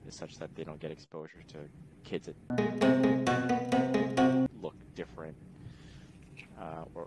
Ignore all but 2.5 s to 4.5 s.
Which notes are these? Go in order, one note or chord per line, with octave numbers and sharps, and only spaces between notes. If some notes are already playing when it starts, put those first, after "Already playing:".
Already playing: B2
G#3
C3 G#3
G#3
B2 F#4
B3
C3 B3
G#3
C3 F#4